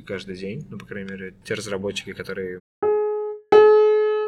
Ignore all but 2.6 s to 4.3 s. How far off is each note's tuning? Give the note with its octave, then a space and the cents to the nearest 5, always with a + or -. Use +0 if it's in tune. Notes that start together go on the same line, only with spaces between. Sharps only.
G#4 +25
G#4 +45